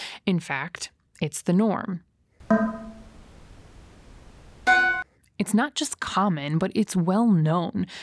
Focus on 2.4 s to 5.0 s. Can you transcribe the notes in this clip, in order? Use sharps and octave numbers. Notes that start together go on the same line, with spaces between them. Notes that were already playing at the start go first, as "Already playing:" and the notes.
A3
F4 F#5